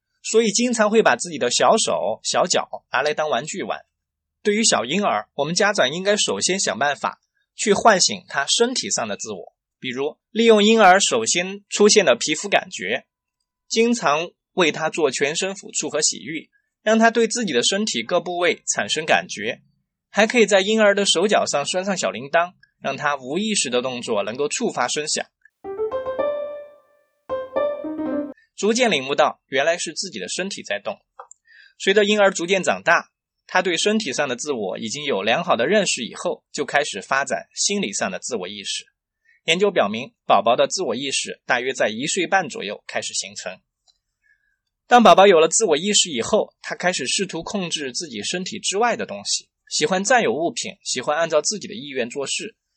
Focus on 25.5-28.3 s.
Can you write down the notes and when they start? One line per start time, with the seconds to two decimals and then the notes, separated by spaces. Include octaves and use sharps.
25.64 G4
25.77 A4
25.91 C5
26.06 C5
26.19 D5
27.29 C5
27.56 D5
27.84 D#4
27.98 D#4
28.05 C4
28.12 D4